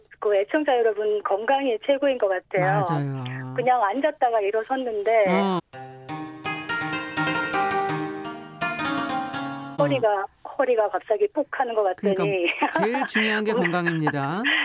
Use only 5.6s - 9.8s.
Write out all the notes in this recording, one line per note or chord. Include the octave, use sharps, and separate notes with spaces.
C3
D#3
D#3 G#4
A#4
D#3
C5
D#3 A#4
C5
A#4
G#3 G4
G4
D#3
A#3
A#3 F4
D#4
C#4
A#3
C4
C#3 C#4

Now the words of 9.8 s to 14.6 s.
허리가 허리가 갑자기 푹 하는 것 같더니. 그러니까 제일 중요한 게 건강입니다.